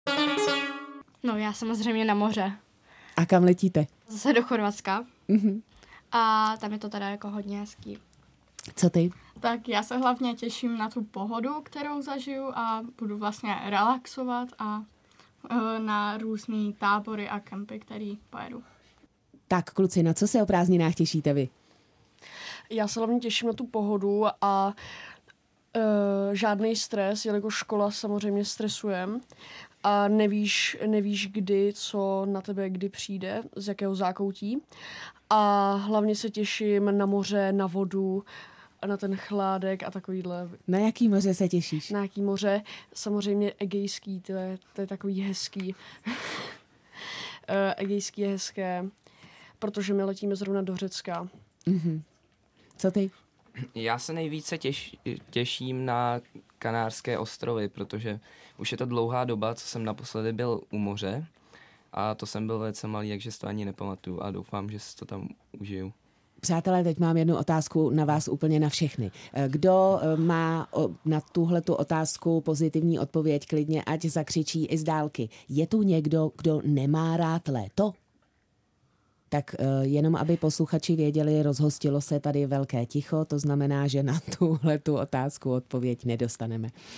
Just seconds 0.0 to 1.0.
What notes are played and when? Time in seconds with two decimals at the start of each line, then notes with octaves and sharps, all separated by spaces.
0.07 C#4
0.17 D4
0.27 C#4
0.37 G#4
0.47 C#4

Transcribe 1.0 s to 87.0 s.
No já samozřejmě na moře. A kam letíte? Zase do Chorvatska. Mm-hmm. A tam je to teda jako hodně hezký. Co ty? Tak já se hlavně těším na tu pohodu, kterou zažiju a budu vlastně relaxovat a na různé tábory a kempy, který pojedu. Tak kluci, na co se o prázdninách těšíte vy? Já se hlavně těším na tu pohodu a uh, žádný stres, jelikož škola samozřejmě stresujeme a nevíš, nevíš kdy, co na tebe kdy přijde, z jakého zákoutí. A hlavně se těším na moře, na vodu, na ten chládek a takovýhle. Na jaký moře se těšíš? Na jaký moře? Samozřejmě egejský, to je, to je takový hezký. egejský je hezké, protože my letíme zrovna do Řecka. Mm-hmm. Co ty? Já se nejvíce těš, těším na Kanárské ostrovy, protože už je to dlouhá doba, co jsem naposledy byl u moře a to jsem byl velice malý, takže si to ani nepamatuju a doufám, že si to tam užiju. Přátelé, teď mám jednu otázku na vás úplně na všechny. Kdo eh, má na tuhle tu otázku pozitivní odpověď, klidně ať zakřičí i z dálky. Je tu někdo, kdo nemá rád léto? Tak eh, jenom, aby posluchači věděli, rozhostilo se tady velké ticho, to znamená, že na tuhle tu otázku odpověď nedostaneme.